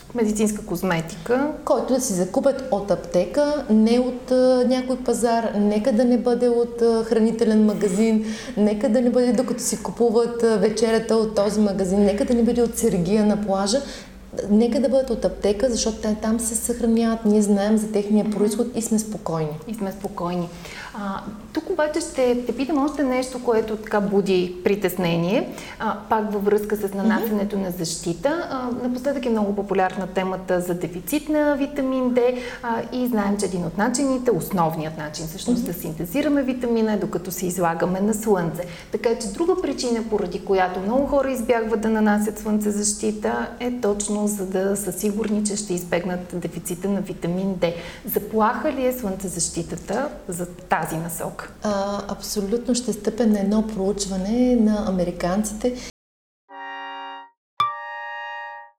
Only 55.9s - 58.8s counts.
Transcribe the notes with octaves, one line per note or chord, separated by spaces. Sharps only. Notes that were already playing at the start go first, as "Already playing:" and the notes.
C#4 G4 A#5
D5 G#5 A#5 D6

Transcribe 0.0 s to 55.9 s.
медицинска козметика. Който да си закупят от аптека, не от а, някой пазар, нека да не бъде от а, хранителен магазин, нека да не бъде докато си купуват а, вечерята от този магазин, нека да не бъде от Сергия на плажа, Нека да бъдат от аптека, защото те там се съхраняват, ние знаем за техния происход и сме спокойни. И сме спокойни. А, тук обаче ще те питам още нещо, което така буди притеснение, а, пак във връзка с нанасенето mm-hmm. на защита. А, напоследък е много популярна темата за дефицит на витамин D а, и знаем, че един от начините, основният начин всъщност mm-hmm. да синтезираме витамина е докато се излагаме на слънце. Така че друга причина, поради която много хора избягват да нанасят слънцезащита е точно за да са сигурни, че ще избегнат дефицита на витамин D. Заплаха ли е слънцезащитата за тази тази насока? А, абсолютно ще стъпя на едно проучване на американците,